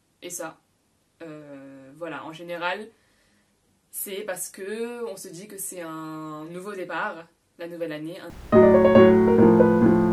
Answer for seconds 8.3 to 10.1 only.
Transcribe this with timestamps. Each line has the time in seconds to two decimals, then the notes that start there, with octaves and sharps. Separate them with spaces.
8.52 A2 F#3 D#5
8.63 D5
8.74 C#5
8.85 C#5
8.95 A2 F#3 C#5
9.27 A#4
9.38 A2 F3 A#4
9.60 B4
9.81 A2 F3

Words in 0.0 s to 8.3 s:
et ça. Euh, voilà, en général, c'est parce que on se dit que c'est un nouveau départ, la nouvelle année, un